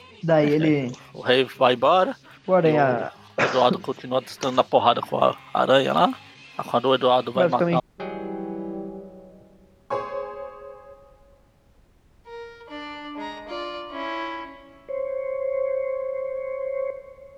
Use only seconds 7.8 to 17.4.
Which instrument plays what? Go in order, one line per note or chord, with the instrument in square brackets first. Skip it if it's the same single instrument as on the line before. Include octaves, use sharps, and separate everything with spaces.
[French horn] E3 [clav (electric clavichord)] F#3 G#4 G5 [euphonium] G3 [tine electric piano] C#5 D#5
[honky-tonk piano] G#4 C5 C#5 G#5 C#6
[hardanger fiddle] A#4
D4 D5
G#3 A#5
F4 D5
C#4 E4
[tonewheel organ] C5 C#5